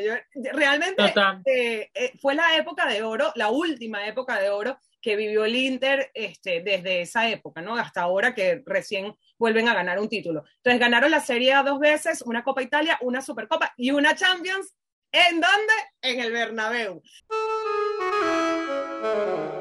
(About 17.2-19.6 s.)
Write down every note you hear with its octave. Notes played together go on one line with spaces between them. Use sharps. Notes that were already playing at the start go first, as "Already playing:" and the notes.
A4
A4
G#4
F#4
G#4
E4
C#4
A3
G#3
F#3
D#3